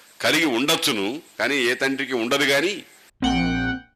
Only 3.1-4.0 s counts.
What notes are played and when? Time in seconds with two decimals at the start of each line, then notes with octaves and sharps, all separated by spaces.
3.22 A#1 C4 F#5 G5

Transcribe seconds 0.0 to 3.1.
కలిగి ఉండొచ్చును. కానీ ఏ తండ్రికి ఉండదు కానీ